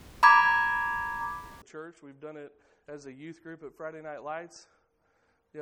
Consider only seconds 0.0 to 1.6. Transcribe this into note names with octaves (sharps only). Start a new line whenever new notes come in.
A#5 B5 D6 G#6